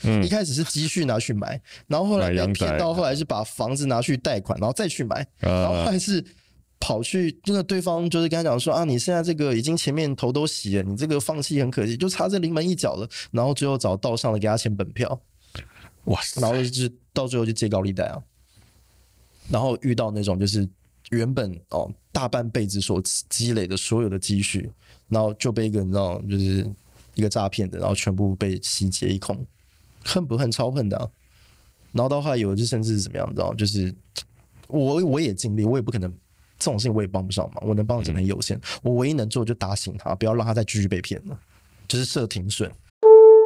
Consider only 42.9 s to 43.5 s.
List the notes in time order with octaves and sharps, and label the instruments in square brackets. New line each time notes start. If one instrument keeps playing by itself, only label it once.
[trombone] A4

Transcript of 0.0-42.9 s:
嗯。一开始是积蓄拿去买，然后后来被骗到后来是把房子拿去贷款，然后再去买，然后后来是。跑去那个对方就是跟他讲说啊，你现在这个已经前面头都洗了，你这个放弃很可惜，就差这临门一脚了。然后最后找道上的给他签本票，哇塞！然后就到最后就借高利贷啊。然后遇到那种就是原本哦大半辈子所积累的所有的积蓄，然后就被一个你知道就是一个诈骗的，然后全部被洗劫一空，恨不恨超恨的啊。然后到后来有的就甚至是怎么样，你知道就是我我也尽力，我也不可能。这种事情我也帮不上忙，我能帮的只能有限。我唯一能做就打醒他，不要让他再继续被骗了。就是设停损，